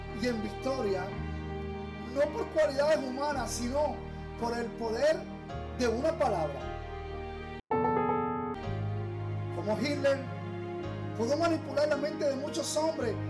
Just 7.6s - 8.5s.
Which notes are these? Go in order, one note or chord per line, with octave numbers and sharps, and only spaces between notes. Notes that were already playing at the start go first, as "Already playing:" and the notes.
F#1 E2 B2 A4
A4
G#4
A4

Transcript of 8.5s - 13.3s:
Como Hitler pudo manipular la mente de muchos hombres